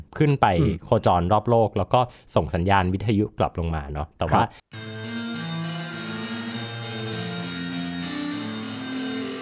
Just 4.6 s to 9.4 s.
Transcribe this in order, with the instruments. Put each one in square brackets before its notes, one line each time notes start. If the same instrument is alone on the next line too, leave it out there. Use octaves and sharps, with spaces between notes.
[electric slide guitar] A2 [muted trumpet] C5
[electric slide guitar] A#3
[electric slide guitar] E3 [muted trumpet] C5
[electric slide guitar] F4
[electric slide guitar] A2 [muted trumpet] A#4
[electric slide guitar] A#3
[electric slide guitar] A#2 [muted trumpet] C5
[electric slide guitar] A3
[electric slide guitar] F3 [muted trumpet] A#4
[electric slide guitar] C4 [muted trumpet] A#4
[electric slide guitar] F3 [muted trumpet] A#4
[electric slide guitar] D4 [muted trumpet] A4
[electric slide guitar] A2 [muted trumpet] C5
[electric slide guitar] C4
[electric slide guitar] A3 [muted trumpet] C5
[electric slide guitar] G4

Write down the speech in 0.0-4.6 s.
ขึ้นไปโคจรรอบโลก แล้วก็ส่งสัญญาณวิทยุกลับลงมาเนาะแต่ว่า